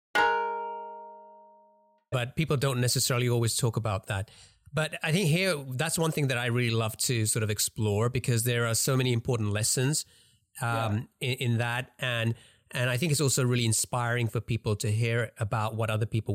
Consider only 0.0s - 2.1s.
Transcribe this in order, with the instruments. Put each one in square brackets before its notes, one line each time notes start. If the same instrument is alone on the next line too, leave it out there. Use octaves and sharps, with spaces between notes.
[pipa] G#3 A#4